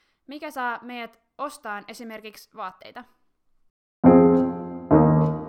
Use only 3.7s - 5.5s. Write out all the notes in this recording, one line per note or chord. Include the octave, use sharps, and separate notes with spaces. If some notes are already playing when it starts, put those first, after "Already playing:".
F2 F3 C4 G#4
D#2 D#3 A#3